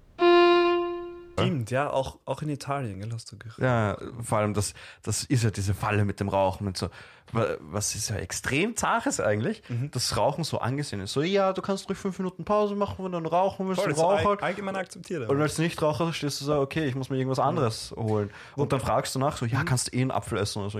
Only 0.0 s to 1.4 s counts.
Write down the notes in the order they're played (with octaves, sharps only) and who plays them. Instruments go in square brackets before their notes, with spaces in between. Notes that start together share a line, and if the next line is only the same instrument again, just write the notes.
[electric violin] F4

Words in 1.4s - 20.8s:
stimmt, ja, auch, auch in Italien, gell, hast du geraucht. Ja, vor allem das, das ist ja diese Falle mit dem Rauchen und so. Wa- Was ist ja extrem zaches eigentlich, Mhm. dass Rauchen so angesehen ist. So, ja, du kannst ruhig fünf Minuten Pause machen, wenn du dann rauchen willst, Voll, du Raucher. allgemein akzeptiert. Und als Nichtraucher stehst du so, okay, ich muss mir irgendwas anderes holen. Und dann fragst du nach, so, ja, kannst du eh einen Apfel essen oder so.